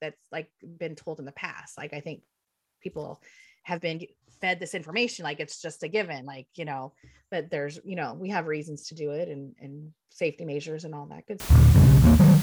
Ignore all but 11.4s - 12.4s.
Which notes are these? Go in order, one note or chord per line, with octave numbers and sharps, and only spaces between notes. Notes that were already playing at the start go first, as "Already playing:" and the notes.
D#2 A#2 D3
A1 F2 C#3 G3
B1 C#3
A1 D#2 A3 A#3
D#3 F#3 G3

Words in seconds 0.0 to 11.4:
that's like been told in the past. Like I think people have been fed this information like it's just a given like you know but there's you know we have reasons to do it and and safety measures and all that good